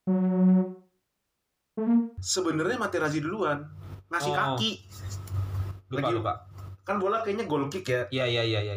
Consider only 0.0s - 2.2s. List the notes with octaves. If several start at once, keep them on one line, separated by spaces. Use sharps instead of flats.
F#3
A3
A#3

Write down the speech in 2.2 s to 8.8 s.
sebenarnya Materazzi duluan ngasih Oh. kaki Lupa Lagi- lupa. kan bola kayaknya goal kick ya Iya iya iya iya.